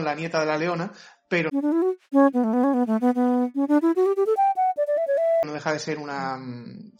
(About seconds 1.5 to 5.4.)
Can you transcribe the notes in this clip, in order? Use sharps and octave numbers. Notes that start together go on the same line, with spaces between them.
C#4
D4
E4
F#4
C#4
B3
A3
B3
C#4
B3
A3
B3
B3
C#4
D4
E4
F#4
G4
G4
A4
G5
F#5
D5
D5
E5
C#5
E5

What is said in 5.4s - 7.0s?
no deja de ser una, mm,